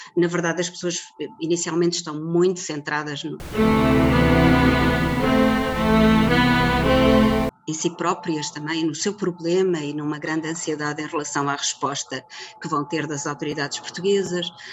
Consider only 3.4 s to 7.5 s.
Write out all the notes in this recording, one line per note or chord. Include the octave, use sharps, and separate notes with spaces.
D2 C3 E3 A3
B3
A3 C4
C2 C3 E3 A3
B3
A3 C4